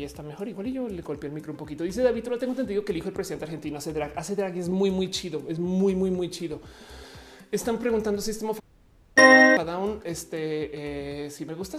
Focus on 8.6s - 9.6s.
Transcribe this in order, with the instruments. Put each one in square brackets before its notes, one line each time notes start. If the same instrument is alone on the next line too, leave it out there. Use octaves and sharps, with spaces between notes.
[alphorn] C4 [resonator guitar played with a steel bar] D#4 C5 [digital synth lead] A#6